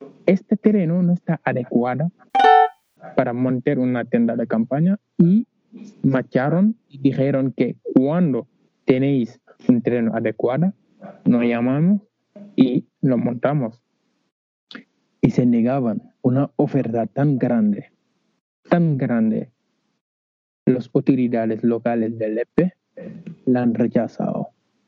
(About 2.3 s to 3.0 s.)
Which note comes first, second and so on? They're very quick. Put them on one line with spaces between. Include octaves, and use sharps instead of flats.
G5 F#5 A4